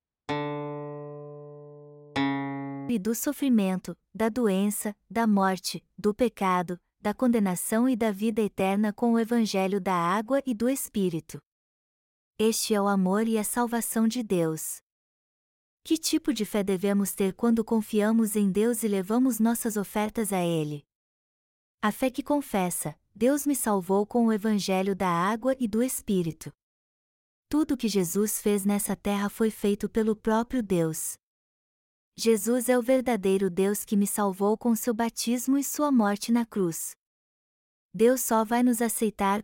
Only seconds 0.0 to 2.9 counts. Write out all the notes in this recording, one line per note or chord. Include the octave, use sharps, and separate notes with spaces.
D3
C#3